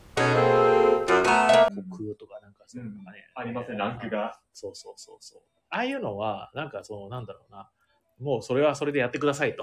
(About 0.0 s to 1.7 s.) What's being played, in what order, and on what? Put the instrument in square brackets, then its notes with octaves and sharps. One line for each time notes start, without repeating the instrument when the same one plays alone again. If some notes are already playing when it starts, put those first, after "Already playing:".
[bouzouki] B2 G#4 A4 [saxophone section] C#4 D#4 F#4
[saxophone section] A#3 C4
[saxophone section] F#2 [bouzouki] F4
[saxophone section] A3 B3 [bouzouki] G#5 A#5
[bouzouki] A#3 E5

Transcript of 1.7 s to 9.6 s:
虚空とかなんかそういうのがね。ありますね、ランクが。そうそうそうそう。ああいうのは、なんかその、なんだろうな。もうそれはそれでやってくださいと。